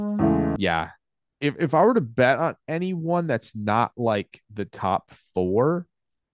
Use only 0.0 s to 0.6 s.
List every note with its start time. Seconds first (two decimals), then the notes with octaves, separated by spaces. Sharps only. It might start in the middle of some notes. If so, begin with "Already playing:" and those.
Already playing: G#3
0.19 E2 C#3 E3 A3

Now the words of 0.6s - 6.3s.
Yeah. If if I were to bet on anyone that's not like the top four,